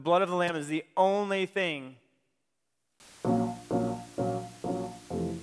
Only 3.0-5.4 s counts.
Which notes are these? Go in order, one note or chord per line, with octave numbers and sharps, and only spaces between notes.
A#1 A#2 F#3 A#3 C#4
A#1 A#2 F#3 A#3 C#4
A#1 A#2 F#3 A#3 C#4
A#1 A#2 F#3 A#3 C#4
F2 C3 E3 A3